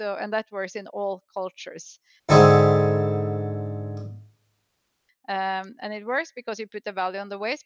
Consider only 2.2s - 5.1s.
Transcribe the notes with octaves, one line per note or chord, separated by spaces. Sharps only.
G#2 D3 G#3 C4 E4 G#4